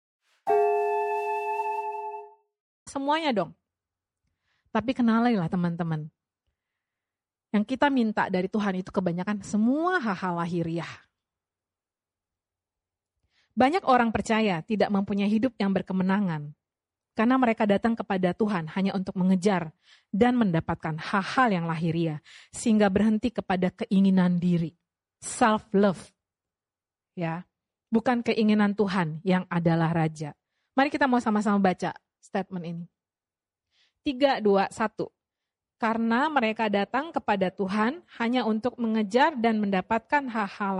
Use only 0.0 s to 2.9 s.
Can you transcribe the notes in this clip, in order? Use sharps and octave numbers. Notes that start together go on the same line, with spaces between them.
G#4 F5 G5 A5